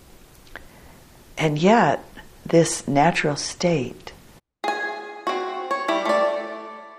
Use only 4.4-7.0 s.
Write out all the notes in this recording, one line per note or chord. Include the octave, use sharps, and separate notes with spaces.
G#4 G#5
C4 F#4
C#5
G3 E4
A3 D5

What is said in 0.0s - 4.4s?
And yet, this natural state